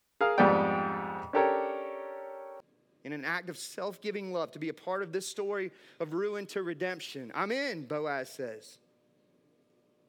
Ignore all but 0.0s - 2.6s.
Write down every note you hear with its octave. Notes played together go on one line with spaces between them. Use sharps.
G#4 A#4 F5 F6
F2 G#2 G3 B3 D5 G5
C#4 D4 G4 A4 A#4 C#5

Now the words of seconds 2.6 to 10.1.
in an act of self giving love to be a part of this story of ruin to redemption. I'm in, Boaz says.